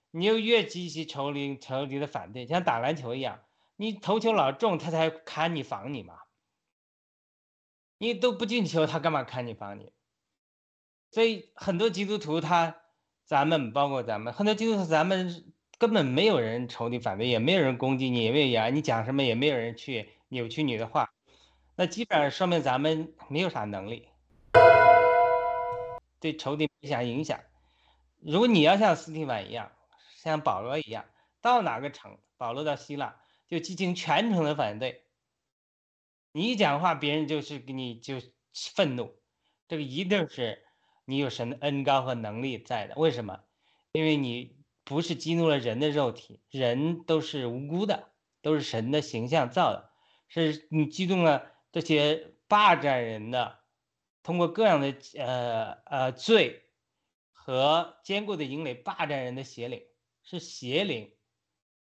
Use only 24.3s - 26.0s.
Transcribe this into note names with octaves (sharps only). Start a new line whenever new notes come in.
B4 E5 F5 F#6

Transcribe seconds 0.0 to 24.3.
你又越激起仇敌仇敌的反对，像打篮球一样，你投球老中，他才砍你防你嘛。你都不进球，他干嘛砍你防你？所以很多基督徒他，咱们包括咱们很多基督徒，咱们根本没有人仇敌反对，也没有人攻击你，也没有呀，你讲什么也没有人去扭曲你的话，那基本上说明咱们没有啥能力，